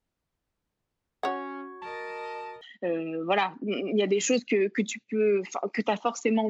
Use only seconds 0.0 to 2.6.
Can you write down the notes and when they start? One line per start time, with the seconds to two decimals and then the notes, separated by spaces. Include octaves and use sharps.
1.23 C#4 F#4 C#5 F#5 C#6 G#6
1.82 A#4 D#5 A5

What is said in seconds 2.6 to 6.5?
euh, voilà, il y a des choses que, que tu peux, que tu as forcément